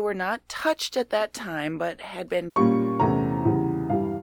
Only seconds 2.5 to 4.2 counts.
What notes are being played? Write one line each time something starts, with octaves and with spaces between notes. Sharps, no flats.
A#2 G3 A#3 C#4 C#6
E2 C3 E3 A3 C#4 A#5
E2 C#3 E3 G3
G2 E3 G3 F5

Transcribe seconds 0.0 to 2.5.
were not touched at that time, but had been